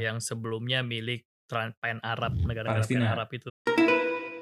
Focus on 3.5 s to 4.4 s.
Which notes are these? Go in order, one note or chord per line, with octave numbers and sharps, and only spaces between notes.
A#4
E4
B4